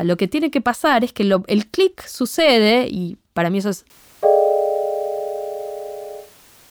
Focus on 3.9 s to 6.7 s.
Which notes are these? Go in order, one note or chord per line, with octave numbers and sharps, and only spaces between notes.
G#4 A4 D5 D#5 F5 G5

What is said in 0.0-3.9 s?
Lo que tiene que pasar es que el clic sucede, y para mí eso